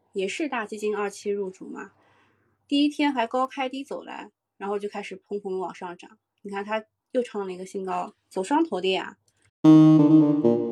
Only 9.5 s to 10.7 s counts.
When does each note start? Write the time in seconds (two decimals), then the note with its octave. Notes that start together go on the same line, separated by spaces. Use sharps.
9.64 D#3
9.99 D3
10.10 D#3
10.21 D3
10.44 A#2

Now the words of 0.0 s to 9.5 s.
也是大基金二期入主嘛。第一天还高开低走来，然后就开始砰砰往上涨。你看它又创了一个新高，走双头的呀。